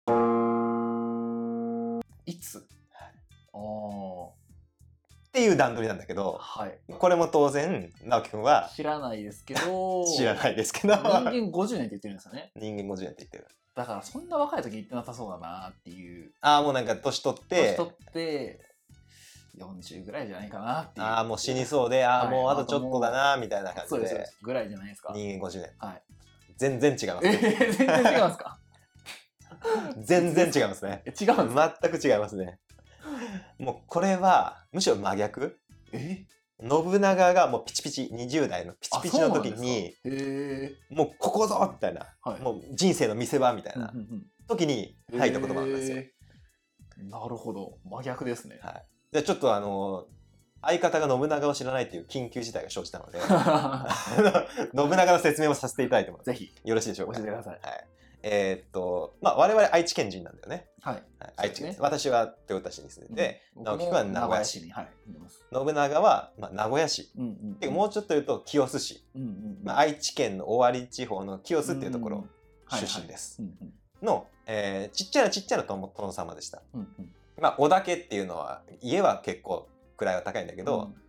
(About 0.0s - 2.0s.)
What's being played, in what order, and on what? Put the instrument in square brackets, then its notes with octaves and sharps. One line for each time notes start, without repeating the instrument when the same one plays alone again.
[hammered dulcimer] A#2 G#4